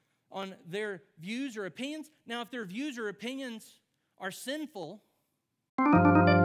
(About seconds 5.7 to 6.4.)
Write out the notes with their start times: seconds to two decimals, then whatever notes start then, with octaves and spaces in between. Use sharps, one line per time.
5.78 C4
5.86 D4
5.93 G2 F3 D#4
6.05 D4
6.15 D#4
6.27 D5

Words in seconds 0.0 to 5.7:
on their views or opinions, now, if their views or opinions are sinful,